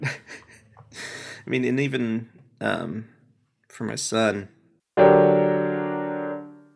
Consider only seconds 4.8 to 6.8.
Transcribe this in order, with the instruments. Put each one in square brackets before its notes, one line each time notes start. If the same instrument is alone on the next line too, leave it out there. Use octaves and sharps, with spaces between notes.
[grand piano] D3 F#3 D4 G4 A#4